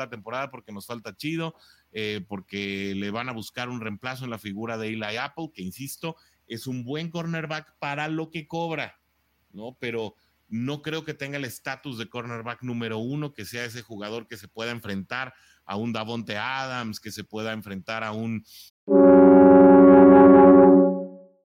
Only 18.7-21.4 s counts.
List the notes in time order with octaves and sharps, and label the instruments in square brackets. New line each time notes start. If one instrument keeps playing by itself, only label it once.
[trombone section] F#3 G3 C#4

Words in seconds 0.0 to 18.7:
la temporada porque nos falta chido, eh, porque le van a buscar un reemplazo en la figura de Eli Apple, que insisto, es un buen cornerback para lo que cobra, ¿no? Pero no creo que tenga el estatus de cornerback número uno, que sea ese jugador que se pueda enfrentar a un Davonte Adams, que se pueda enfrentar a un,